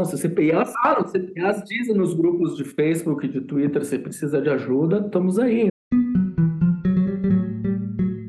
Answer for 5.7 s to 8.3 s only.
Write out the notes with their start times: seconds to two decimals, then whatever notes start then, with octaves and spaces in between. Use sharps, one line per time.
5.92 B3
6.15 F#3
6.38 E3
6.61 F3
6.85 F#3
6.97 F#3
7.07 G3
7.24 G3
7.30 A2 F#3
7.65 G3
7.99 F#3